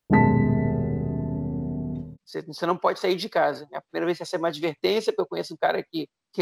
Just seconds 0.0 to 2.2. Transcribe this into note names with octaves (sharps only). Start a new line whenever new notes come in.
D#1 F#2 B2 G#3 A5 B6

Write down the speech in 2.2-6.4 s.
Você, você, não pode sair de casa. É a primeira vez você recebe uma advertência, porque eu conheço um cara que, que